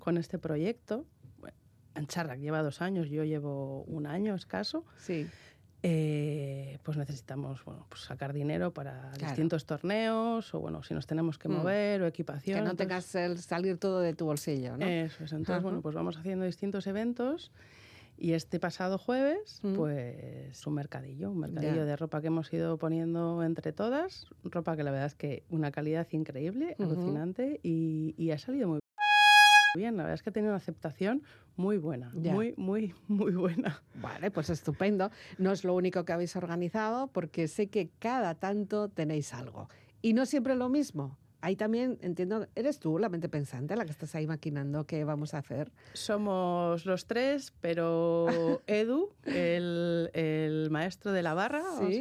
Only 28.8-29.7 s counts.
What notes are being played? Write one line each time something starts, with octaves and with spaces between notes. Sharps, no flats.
G#5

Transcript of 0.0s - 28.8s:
con este proyecto. Bueno, Ancharrak lleva dos años, yo llevo un año escaso. Sí. Eh, pues necesitamos bueno, pues sacar dinero para Claro. distintos torneos o bueno, si nos tenemos que Mm. mover o equipación. Que no entonces- tengas el salir todo de tu bolsillo, ¿no? eso es. Entonces, Ajá. bueno, pues vamos haciendo distintos eventos. Y este pasado jueves, Mm. pues un mercadillo, un mercadillo de ropa que hemos ido poniendo entre todas. Ropa que la verdad es que una calidad increíble, alucinante, y, y ha salido muy